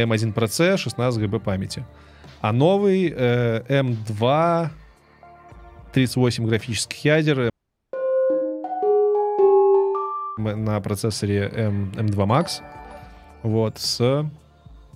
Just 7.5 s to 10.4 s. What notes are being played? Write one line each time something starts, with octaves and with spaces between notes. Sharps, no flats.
C5
D#4
F#5
G#4
G#5
G4
A5
D6